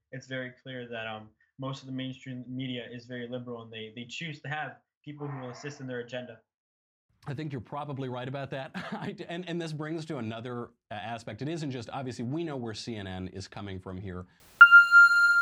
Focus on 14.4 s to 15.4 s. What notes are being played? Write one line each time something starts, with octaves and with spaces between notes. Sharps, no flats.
F6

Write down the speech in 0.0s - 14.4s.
It's very clear that um, most of the mainstream media is very liberal, and they they choose to have people who will assist in their agenda. I think you're probably right about that. and, and this brings to another uh, aspect. It isn't just, obviously, we know where CNN is coming from here.